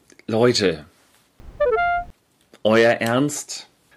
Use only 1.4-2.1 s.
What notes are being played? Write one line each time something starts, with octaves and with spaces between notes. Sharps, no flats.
D5
B4
A4
F5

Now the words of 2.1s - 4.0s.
euer Ernst?